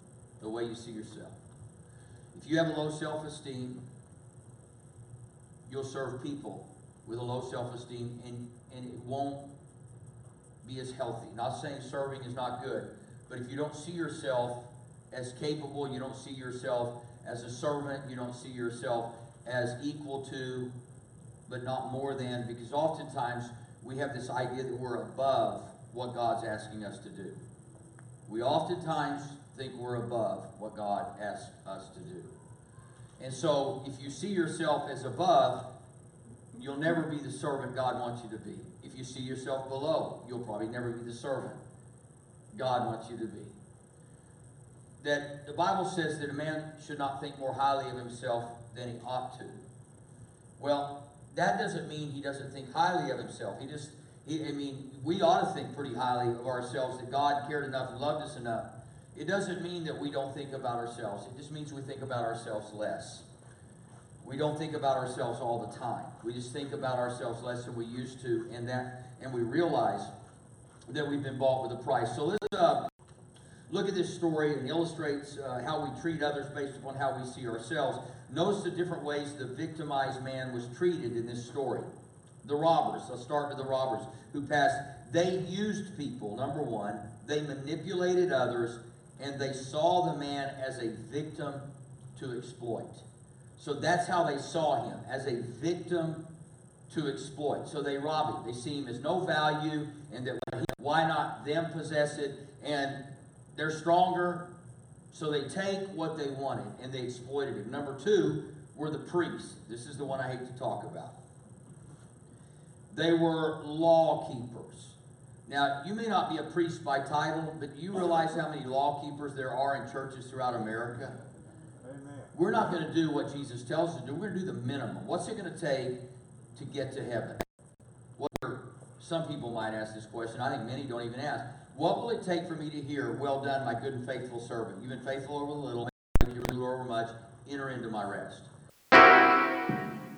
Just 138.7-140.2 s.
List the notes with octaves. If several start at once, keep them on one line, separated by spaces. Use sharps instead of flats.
C4 E4 F#4 G4 A#4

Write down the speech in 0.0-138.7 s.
The way you see yourself. If you have a low self esteem, you'll serve people with a low self esteem and, and it won't be as healthy. Not saying serving is not good, but if you don't see yourself as capable, you don't see yourself as a servant, you don't see yourself as equal to, but not more than, because oftentimes we have this idea that we're above what God's asking us to do. We oftentimes think we're above what God asks us to do. And so if you see yourself as above, you'll never be the servant God wants you to be. If you see yourself below, you'll probably never be the servant God wants you to be. That the Bible says that a man should not think more highly of himself than he ought to. Well, that doesn't mean he doesn't think highly of himself. He just, he, I mean, we ought to think pretty highly of ourselves that God cared enough and loved us enough. It doesn't mean that we don't think about ourselves. It just means we think about ourselves less. We don't think about ourselves all the time. We just think about ourselves less than we used to, and that, and we realize that we've been bought with a price. So let's uh, look at this story and illustrates uh, how we treat others based upon how we see ourselves. Notice the different ways the victimized man was treated in this story. The robbers, let's start with the robbers who passed. They used people, number one. They manipulated others, and they saw the man as a victim to exploit. So that's how they saw him, as a victim to exploit. So they rob him. They see him as no value, and that why not them possess it? And they're stronger, so they take what they wanted and they exploited him. Number two were the priests. This is the one I hate to talk about. They were law keepers. Now, you may not be a priest by title, but you realize how many law keepers there are in churches throughout America? Amen. We're not going to do what Jesus tells us to do. We're going to do the minimum. What's it going to take to get to heaven? What some people might ask this question. I think many don't even ask. What will it take for me to hear, "Well done, my good and faithful servant. You've been faithful over the little, you're ruler over much. Enter into my rest."